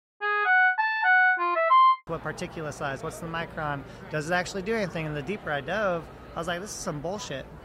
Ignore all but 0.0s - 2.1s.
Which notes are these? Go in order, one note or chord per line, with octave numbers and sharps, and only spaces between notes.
G#4
F#5
A5
F#5
F4
E5
C6